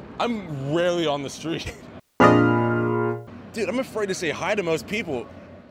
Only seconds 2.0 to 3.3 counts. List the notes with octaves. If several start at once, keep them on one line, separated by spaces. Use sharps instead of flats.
F2 A#2 D4 G#4 D#5 B5 F6